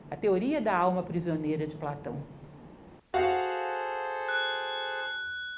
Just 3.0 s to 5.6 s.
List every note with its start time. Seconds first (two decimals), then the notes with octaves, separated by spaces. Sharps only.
3.14 F#4 G#4 A4 C5 F5 F#5
4.29 F#6